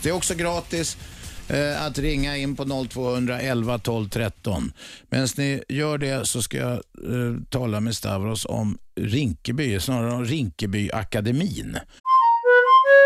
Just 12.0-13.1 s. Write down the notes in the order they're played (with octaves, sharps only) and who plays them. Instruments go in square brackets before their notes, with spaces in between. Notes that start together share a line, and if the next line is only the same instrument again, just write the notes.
[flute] C6
A#5
B4
C6
C#5